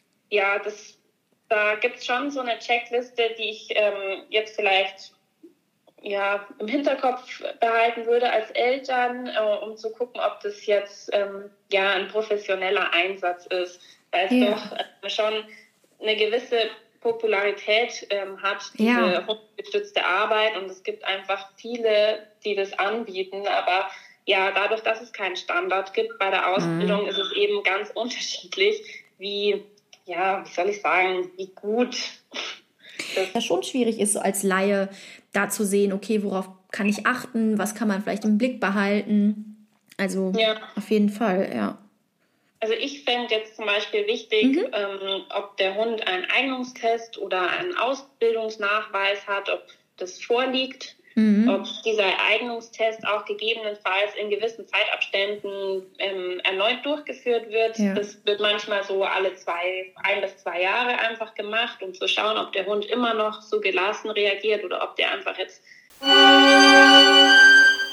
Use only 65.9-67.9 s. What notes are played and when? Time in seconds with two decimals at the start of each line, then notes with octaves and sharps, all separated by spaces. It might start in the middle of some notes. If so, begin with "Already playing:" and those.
66.05 C#4 G4 F#6
66.45 G6
66.85 F#6
67.24 G6